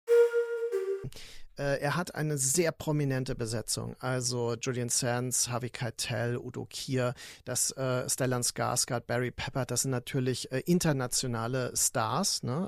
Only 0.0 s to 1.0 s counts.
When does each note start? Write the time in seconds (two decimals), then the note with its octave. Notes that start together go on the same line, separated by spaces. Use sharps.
0.09 A#4
0.57 A#4
0.72 G4